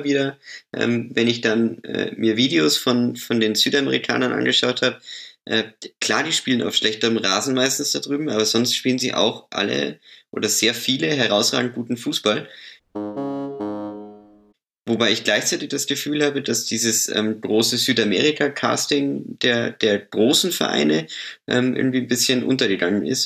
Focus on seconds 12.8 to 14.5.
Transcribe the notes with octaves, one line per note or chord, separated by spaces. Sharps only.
G#2
C#3
G#2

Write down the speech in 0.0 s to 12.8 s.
wieder, ähm, wenn ich dann äh, mir Videos von, von den Südamerikanern angeschaut habe, äh, klar, die spielen auf schlechterem Rasen meistens da drüben, aber sonst spielen sie auch alle oder sehr viele herausragend guten Fußball.